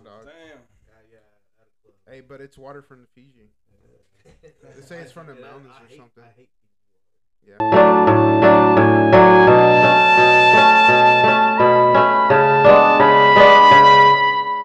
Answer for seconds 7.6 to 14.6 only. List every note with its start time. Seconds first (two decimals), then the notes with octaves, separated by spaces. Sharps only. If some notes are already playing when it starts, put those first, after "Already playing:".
Already playing: A2 A5
7.72 F#3 A3 D4
8.06 A2 A5
8.42 F#3 A3 D4
8.77 A2 G#5
9.13 F#3 A3 D4
9.47 B2 A5
9.83 A3 C#4
10.17 B2
10.53 A3 C#4
10.88 B2
11.24 A3 C#4
11.59 B2 B5
11.94 A3 C#4
12.30 C#3 A5
12.64 G#3 B3 D4
13.00 C#3 B5
13.36 G#3 B3 D4
13.71 C#3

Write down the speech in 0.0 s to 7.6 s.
dog. Damn. Yeah, yeah, at a club. Hey, but it's water from the Fiji. They say it's from the mountains I or hate- something. I hate Fiji water.